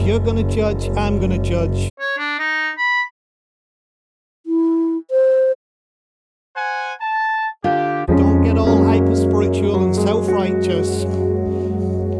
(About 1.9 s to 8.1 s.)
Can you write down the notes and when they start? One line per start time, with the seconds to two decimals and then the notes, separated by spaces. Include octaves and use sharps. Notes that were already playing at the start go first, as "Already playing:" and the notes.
2.00 C#5
2.18 D4
2.39 D#4
2.77 B5
4.46 E4
5.11 C5
6.57 C5 F#5 G#5
7.01 A5
7.64 D3 F4 G4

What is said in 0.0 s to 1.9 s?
You're going to judge. I'm going to judge.